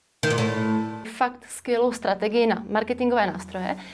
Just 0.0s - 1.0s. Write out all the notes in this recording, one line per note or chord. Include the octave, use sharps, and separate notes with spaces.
D#3
A#2
A2